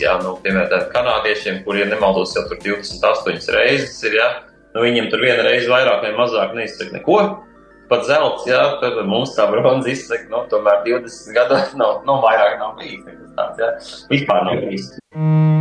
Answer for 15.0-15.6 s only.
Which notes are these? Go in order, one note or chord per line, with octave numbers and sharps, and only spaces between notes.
D#3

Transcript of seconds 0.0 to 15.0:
Jā, nu, piemēram, kanādiešiem, kuriem nemaldos jau tur 28 reizes ir, jā, nu, viņiem tur viena reize vairāk vai mazāk neizsaka neko pat zelts, jā, tad mums tā bronza izsaka, nu, tomēr 20 gados nav, nav vairāk nav bijis nekas tāds, jā, vispār nav bijis.